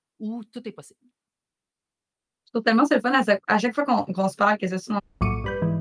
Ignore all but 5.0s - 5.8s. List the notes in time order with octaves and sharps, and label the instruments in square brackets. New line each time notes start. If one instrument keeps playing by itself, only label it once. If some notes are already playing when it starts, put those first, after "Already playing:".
[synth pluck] A#1 A2 F#3 D6 C#7 D#7
G2 B4 G6
G#2 E3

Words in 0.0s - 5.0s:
où tout est possible trouve tellement c'est le fun à, chaque fois qu'on se parle, que ce soit dans